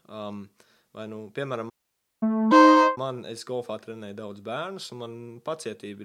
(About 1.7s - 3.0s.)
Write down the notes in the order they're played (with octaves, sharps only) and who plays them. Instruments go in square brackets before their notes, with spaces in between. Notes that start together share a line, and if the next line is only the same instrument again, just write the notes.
[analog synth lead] A3
[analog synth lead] D#4 [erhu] C5